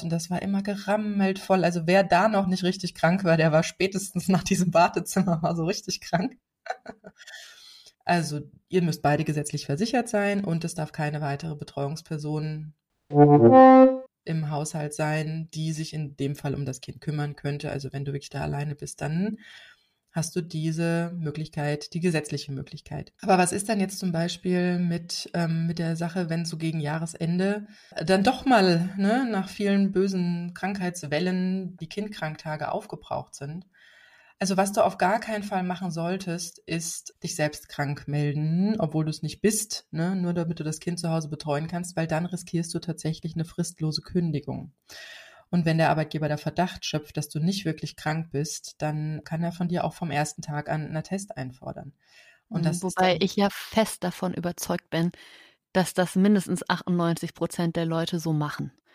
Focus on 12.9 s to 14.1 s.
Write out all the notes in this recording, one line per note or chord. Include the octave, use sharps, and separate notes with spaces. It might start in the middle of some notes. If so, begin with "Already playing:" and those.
D3
D3
A#2
C4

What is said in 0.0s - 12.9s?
und das war immer gerammelt voll. Also wer da noch nicht richtig krank war, der war spätestens nach diesem Wartezimmer mal so richtig krank. Also ihr müsst beide gesetzlich versichert sein und es darf keine weitere Betreuungsperson